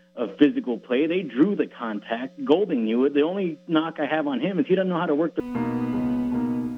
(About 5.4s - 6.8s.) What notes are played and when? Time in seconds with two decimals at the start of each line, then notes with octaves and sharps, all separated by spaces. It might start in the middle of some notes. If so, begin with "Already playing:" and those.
Already playing: B3
5.54 B2 A#3 D#4
5.93 C#2
6.31 B2 A#3 D#4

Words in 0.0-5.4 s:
of physical play. They drew the contact. Golding knew it. The only knock I have on him is he doesn't know how to work the